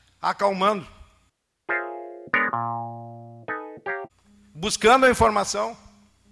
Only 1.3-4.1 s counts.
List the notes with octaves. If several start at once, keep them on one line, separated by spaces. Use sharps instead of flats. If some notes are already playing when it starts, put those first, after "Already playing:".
F4 G#4 A#4 C5 C#5 E5
G#3 B3 D4 A#4 C#5
A#2
D#4 A4 B4 G#5
G4 C#5 F5 A#5